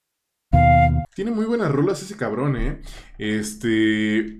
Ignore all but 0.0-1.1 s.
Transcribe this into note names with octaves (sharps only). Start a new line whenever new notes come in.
D#2 B2 F5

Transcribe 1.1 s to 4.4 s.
Tiene muy buenas rolas ese cabrón, ¿eh? Este.